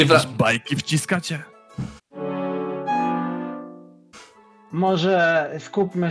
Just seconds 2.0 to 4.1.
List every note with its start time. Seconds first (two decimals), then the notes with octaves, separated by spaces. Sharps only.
2.15 D3 F#3 C#4
2.86 F3 B3 D4 G#5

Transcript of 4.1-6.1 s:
Może skupmy